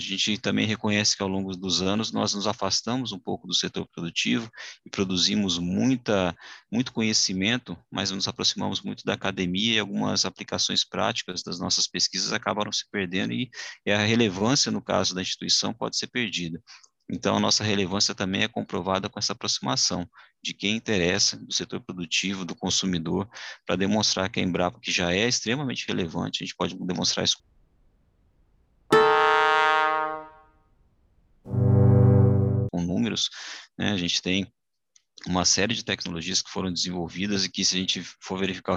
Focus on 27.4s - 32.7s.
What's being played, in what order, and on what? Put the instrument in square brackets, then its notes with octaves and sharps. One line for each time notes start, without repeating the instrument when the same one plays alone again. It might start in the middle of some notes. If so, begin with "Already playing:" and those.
[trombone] D#3 [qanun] A4
[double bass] G2 B2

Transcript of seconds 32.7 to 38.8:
com números, né? a gente tem uma série de tecnologias que foram desenvolvidas e que, se a gente for verificar o